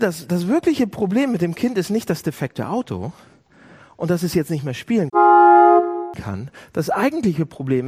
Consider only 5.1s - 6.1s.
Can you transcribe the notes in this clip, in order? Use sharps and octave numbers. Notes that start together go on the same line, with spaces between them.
F4 G#4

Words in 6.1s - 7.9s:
kann. Das eigentliche Problem